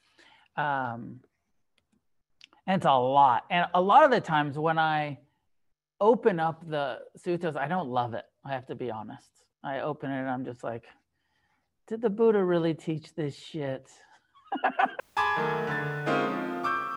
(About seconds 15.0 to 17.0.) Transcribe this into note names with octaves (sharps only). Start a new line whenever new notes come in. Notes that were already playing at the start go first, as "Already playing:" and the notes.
G#5 A5 B5 C6 D6 G#6
D#3 F#3 A3
D3 A6
G#3 A#3 C4 C#4 D#4 F4
F3
C#6 D6 E6 G6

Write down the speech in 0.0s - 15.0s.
Um, and it's a lot. And a lot of the times when I open up the suttas, I don't love it. I have to be honest. I open it and I'm just like, did the Buddha really teach this shit?